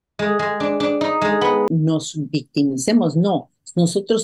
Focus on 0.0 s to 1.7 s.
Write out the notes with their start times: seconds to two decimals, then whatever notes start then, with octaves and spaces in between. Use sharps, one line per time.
0.19 G#3
0.39 G#3
0.60 D4
0.80 D4
1.01 D#4
1.21 G#3
1.41 B3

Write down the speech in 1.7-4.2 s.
nos victimicemos, no, nosotros